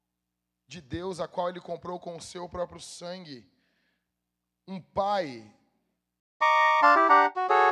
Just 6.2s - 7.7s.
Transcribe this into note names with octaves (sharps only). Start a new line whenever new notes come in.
D#5 A#5 C#6 D6
D4 F5 A5 C6
E4 G4
D4 G4 F#5 A#5
F#4
F#4 G#4 A4 C#5